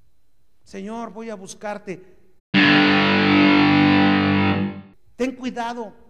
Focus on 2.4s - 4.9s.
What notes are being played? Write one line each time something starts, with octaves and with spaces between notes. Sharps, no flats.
G2 D3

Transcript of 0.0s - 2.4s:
Señor, voy a buscarte.